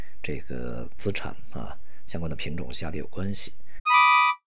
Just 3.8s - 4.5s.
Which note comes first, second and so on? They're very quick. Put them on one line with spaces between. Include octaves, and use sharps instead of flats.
D#6 B5 D6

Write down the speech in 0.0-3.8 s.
这个资产啊，相关的品种下跌有关系。